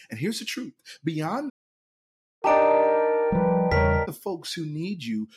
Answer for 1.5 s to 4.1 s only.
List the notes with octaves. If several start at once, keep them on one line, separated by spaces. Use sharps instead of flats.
D4 D#4 G4 A#4 A5 A#5 D7
F3 G3 B4
E2 C#3 G3 A#4 C#5 B6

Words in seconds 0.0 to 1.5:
And here's the truth. Beyond